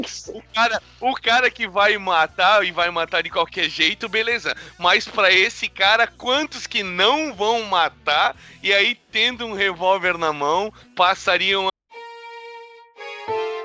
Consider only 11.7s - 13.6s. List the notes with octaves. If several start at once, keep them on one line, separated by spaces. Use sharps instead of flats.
A#4
G#4 A#4 C#5
F4 G4 A4 E5